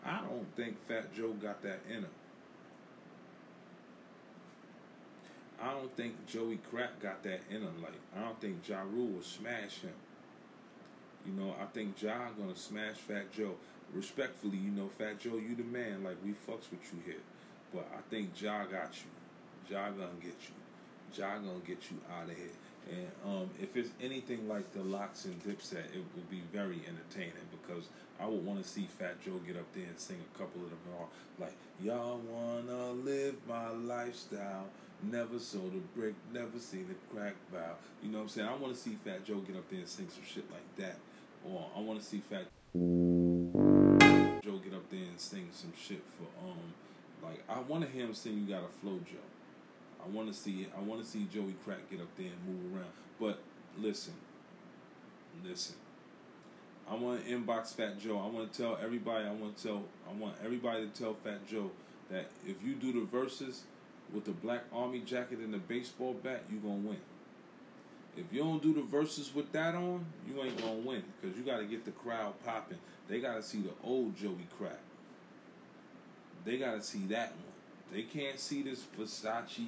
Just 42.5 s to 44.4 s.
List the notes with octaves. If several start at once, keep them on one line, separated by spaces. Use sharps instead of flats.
F2
G1
G#4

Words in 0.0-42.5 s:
I don't think Fat Joe got that in him. I don't think Joey Crack got that in him. Like I don't think Ja Rule will smash him. You know, I think Ja gonna smash Fat Joe. Respectfully, you know, Fat Joe, you the man. Like we fucks with you here. But I think Ja got you. Ja gonna get you. Ja gonna get you out of here. And um, if it's anything like the LOX and Dipset, it would be very entertaining because I would want to see Fat Joe get up there and sing a couple of them all like y'all wanna live my lifestyle. Never sold a brick, never seen a crack bow. You know what I'm saying? I want to see Fat Joe get up there and sing some shit like that. Or I want to see Fat